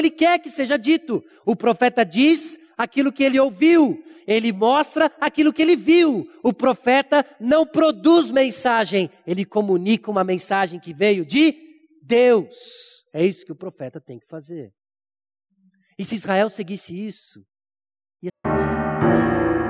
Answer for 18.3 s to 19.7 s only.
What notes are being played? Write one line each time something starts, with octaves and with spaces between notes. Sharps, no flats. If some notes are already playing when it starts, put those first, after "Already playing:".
D#2 D3 A3 D#4 G4
A1 A2 F3 A#3 D4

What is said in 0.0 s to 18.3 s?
ele quer que seja dito. O profeta diz aquilo que ele ouviu, ele mostra aquilo que ele viu. O profeta não produz mensagem, ele comunica uma mensagem que veio de Deus. É isso que o profeta tem que fazer. E se Israel seguisse isso, ia